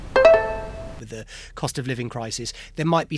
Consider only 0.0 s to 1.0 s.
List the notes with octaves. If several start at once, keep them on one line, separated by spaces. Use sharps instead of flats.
C5
E5
A4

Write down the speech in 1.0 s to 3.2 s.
with the cost of living crisis, there might be